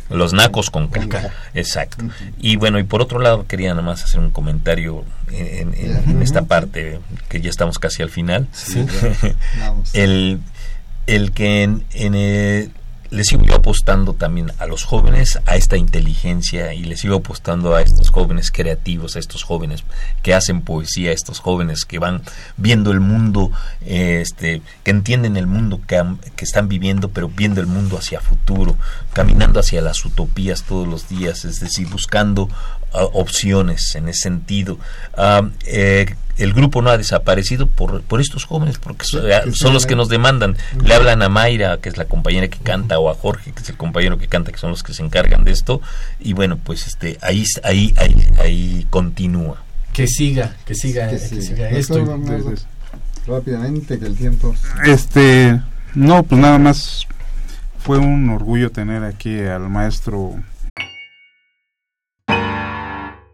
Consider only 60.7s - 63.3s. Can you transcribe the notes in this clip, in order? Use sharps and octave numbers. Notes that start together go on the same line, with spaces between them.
C#7 F7
D2 G2 A#4 D#7 F#7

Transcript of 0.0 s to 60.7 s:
los nacos con K. Con K. Exacto. Y bueno, y por otro lado quería nada más hacer un comentario en, en- en esta parte que ya estamos casi al final. Sí. Vamos. el, el que en, en, eh, le sigo apostando también a los jóvenes, a esta inteligencia y le sigo apostando a estos jóvenes creativos, a estos jóvenes que hacen poesía, a estos jóvenes que van viendo el mundo, este, que entienden el mundo que, que están viviendo, pero viendo el mundo hacia futuro, caminando hacia las utopías todos los días, es decir, buscando opciones en ese sentido. Eh, el grupo no ha desaparecido por, por estos jóvenes, porque so- que son los que nos demandan. Le hablan a Mayra, que es la compañera que canta, o a Jorge, que es el compañero que canta, que son los que se encargan de esto. Y bueno, pues este ahí, ahí, ahí, ahí continúa. Que siga, que siga, Que que siga. esto. rápidamente que el tiempo Este, no, pues nada más fue un orgullo tener aquí al maestro